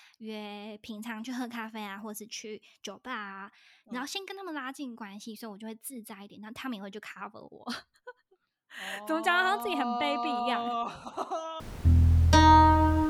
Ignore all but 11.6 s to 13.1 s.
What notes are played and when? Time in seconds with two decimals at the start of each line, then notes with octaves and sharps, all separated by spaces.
11.85 E1
12.33 D#4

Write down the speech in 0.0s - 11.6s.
约平常去喝咖啡啊，或是去酒吧啊，然后嗯先跟他们拉近关系，所以我就会自在一点，那他们也会去 cover 我。怎么讲得好像自己很卑鄙一样哦